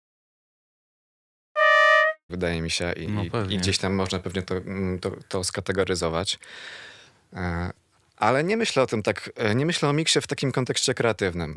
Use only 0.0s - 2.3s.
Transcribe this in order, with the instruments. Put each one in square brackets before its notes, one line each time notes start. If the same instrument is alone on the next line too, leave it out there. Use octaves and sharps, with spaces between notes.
[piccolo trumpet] D5 [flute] D#5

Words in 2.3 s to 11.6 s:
wydaje mi się i, No i- gdzieś tam można pewnie to, mm, to, to skategoryzować. E, Ale nie myślę o tym tak, e, nie myślę o miksie w takim kontekście kreatywnym,